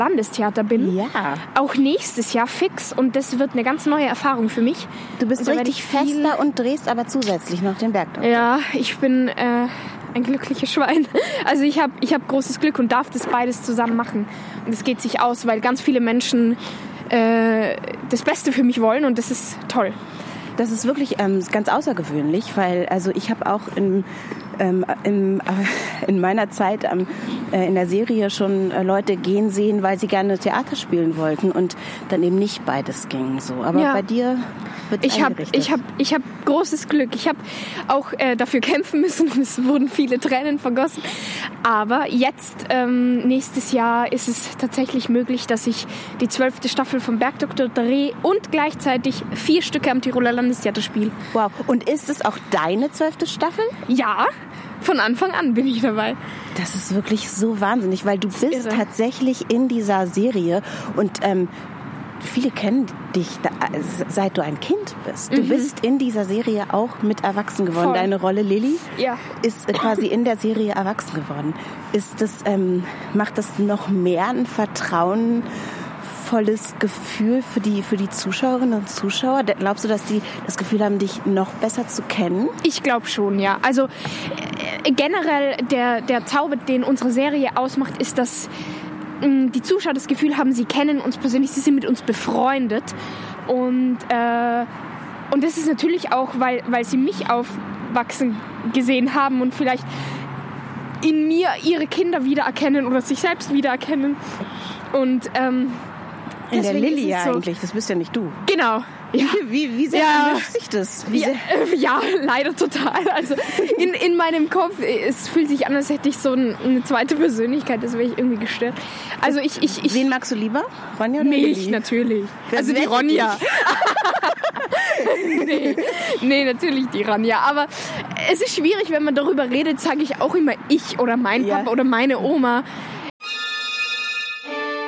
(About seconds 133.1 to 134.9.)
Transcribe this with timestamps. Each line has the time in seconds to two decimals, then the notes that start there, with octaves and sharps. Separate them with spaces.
133.23 D#6 F6 A6
134.45 D4 A4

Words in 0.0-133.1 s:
Landestheater bin. Ja. Auch nächstes Jahr fix und das wird eine ganz neue Erfahrung für mich. Du bist richtig fester und drehst aber zusätzlich noch den Berg. Ja, ich bin äh, ein glückliches Schwein. Also ich habe ich hab großes Glück und darf das beides zusammen machen. Und es geht sich aus, weil ganz viele Menschen äh, das Beste für mich wollen und das ist toll. Das ist wirklich ähm, ganz außergewöhnlich, weil also ich habe auch in, ähm, in, äh, in meiner Zeit ähm, äh, in der Serie schon äh, Leute gehen sehen, weil sie gerne Theater spielen wollten und dann eben nicht beides ging so. Aber Ja. bei dir wird Ich habe ich hab, ich hab großes Glück. Ich habe auch äh, dafür kämpfen müssen und es wurden viele Tränen vergossen. Aber jetzt, ähm, nächstes Jahr, ist es tatsächlich möglich, dass ich die zwölfte Staffel vom Bergdoktor drehe und gleichzeitig vier Stücke am Tiroler Landestheater spiele. Wow. Und ist es auch deine zwölfte Staffel? Ja, von Anfang an bin ich dabei. Das ist wirklich so wahnsinnig, weil du bist tatsächlich in dieser Serie und ähm, viele kennen dich, da, seit du ein Kind bist. Du bist in dieser Serie auch mit erwachsen geworden. Mhm. Voll. Deine Rolle Lilly Ja. ist äh, quasi in der Serie erwachsen geworden. Ist das, ähm, macht das noch mehr ein vertrauenvolles Gefühl für die, für die Zuschauerinnen und Zuschauer? Glaubst du, dass die das Gefühl haben, dich noch besser zu kennen? Ich glaube schon, ja. Also äh, generell der, der Zauber, den unsere Serie ausmacht, ist, dass mh, die Zuschauer das Gefühl haben, sie kennen uns persönlich, sie sind mit uns befreundet. Und, äh, und das ist natürlich auch, weil, weil sie mich aufwachsen gesehen haben und vielleicht in mir ihre Kinder wiedererkennen oder sich selbst wiedererkennen. Und ähm, In der Lilly ja so- eigentlich, das bist ja nicht du. Genau. Ja. Wie, wie sehr Ja. sich das? Ja, äh, ja, leider total. Also in, in meinem Kopf, es fühlt sich an, als hätte ich so ein, eine zweite Persönlichkeit, das wäre ich irgendwie gestört. Also ich, ich, ich Wen magst du lieber? Ronja oder mich Lilly? natürlich. Wer- Also die Ronja. nee, nee, natürlich die Ronja. Aber es ist schwierig, wenn man darüber redet, sage ich auch immer ich oder mein. Papa oder meine Oma.